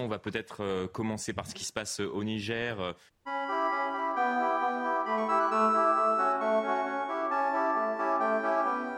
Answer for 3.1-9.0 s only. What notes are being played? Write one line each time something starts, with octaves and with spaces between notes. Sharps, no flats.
C#4 B5
E4 G4
C#4
E4 G4
B3 G5
E4 G4
B3
E4 G4
A3 B5
C#6
E4 G4 E6
F#6
A3 E6
E4 G4
A3
C#4 F#4
A3 C#6
C#4 F#4
C#4
E4 G4
C#4 A5
E4 G4
A3
C#4 E4 G4
A3 G5
C#4 E4 G4
B3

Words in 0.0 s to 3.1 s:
On va peut-être euh, commencer par ce qui se passe au Niger. Euh,